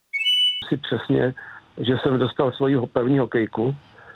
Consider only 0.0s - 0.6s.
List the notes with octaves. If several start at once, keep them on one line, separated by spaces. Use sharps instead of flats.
C#7
E7
F#7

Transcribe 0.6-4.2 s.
si přesně, že jsem dostal svoji první hokejku